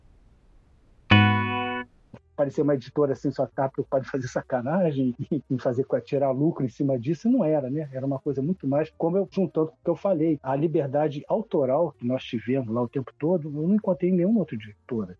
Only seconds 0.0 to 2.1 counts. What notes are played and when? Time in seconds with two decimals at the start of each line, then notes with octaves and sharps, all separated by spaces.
1.11 G#2 B3 F#4 B4